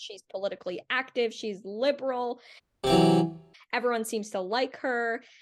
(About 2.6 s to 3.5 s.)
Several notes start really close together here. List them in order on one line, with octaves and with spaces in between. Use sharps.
C3 C4 E3 F#3